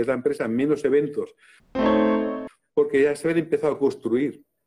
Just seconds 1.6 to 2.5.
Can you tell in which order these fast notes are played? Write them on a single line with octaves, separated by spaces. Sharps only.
C4 A3 D#4 C#5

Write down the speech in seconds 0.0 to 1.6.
es la empresa, menos eventos,